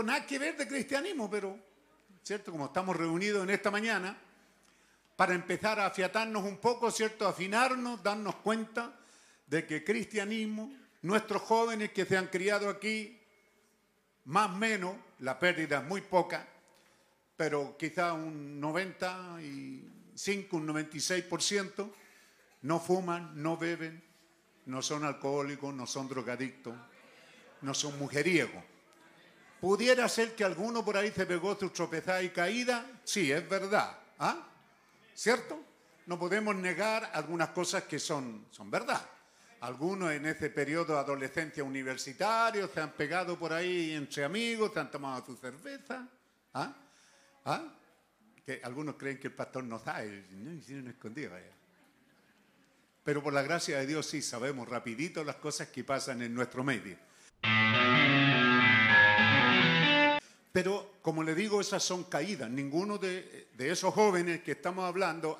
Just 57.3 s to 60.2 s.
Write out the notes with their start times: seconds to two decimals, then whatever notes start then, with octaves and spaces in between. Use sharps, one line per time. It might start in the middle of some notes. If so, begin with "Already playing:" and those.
57.44 A2
57.74 B2
57.95 D3
58.03 C#3
58.32 B2
58.59 A2
58.89 G#2
59.18 A2
59.31 C#3
59.39 B2
59.51 F#3
59.61 E3
59.83 D4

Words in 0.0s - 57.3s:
nada que ver de cristianismo, pero, ¿cierto? Como estamos reunidos en esta mañana, para empezar a afiatarnos un poco, ¿cierto? Afinarnos, darnos cuenta de que cristianismo, nuestros jóvenes que se han criado aquí, más o menos, la pérdida es muy poca, pero quizá un 95, un 96% no fuman, no beben, no son alcohólicos, no son drogadictos, no son mujeriegos. ¿Pudiera ser que alguno por ahí se pegó su tropezada y caída? Sí, es verdad. ¿Ah? ¿Cierto? No podemos negar algunas cosas que son, son verdad. Algunos en ese periodo de adolescencia universitario se han pegado por ahí entre amigos, se han tomado su cerveza. ¿Ah? ¿Ah? Que algunos creen que el pastor no sabe, no hicieron escondido. Pero por la gracia de Dios sí sabemos rapidito las cosas que pasan en nuestro medio.